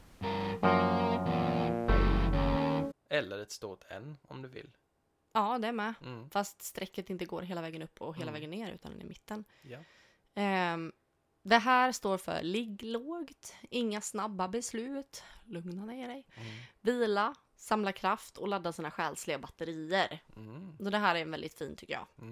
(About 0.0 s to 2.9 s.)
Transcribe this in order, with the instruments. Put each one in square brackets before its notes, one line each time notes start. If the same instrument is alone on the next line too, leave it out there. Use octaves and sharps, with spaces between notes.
[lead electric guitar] G2 A#4
[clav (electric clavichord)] F#2 F3 F#4 [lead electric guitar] A#3
[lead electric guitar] E2 [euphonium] A#2
[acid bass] F#1 [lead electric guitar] E3 G3 [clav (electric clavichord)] A3
[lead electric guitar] D#2 [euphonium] C#4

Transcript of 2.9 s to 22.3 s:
eller ett stort N om du vill. Ja, det är med. Mm. Fast strecket inte går hela vägen upp och hela Mm. vägen ner utan den är i mitten. Ja. Ehm, det här står för ligg lågt, inga snabba beslut, lugna ner dig, Mm. vila, samla kraft och ladda sina själsliga batterier. Mm. Så det här är väldigt fint tycker jag Mm.